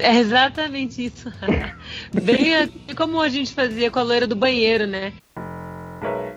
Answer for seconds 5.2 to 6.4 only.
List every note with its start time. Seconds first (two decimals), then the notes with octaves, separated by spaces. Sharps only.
5.37 F1
6.02 B1 G#3 A#4 B4 C#5 E5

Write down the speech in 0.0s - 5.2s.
É exatamente isso. Bem assim como a gente fazia com a loira do banheiro, né?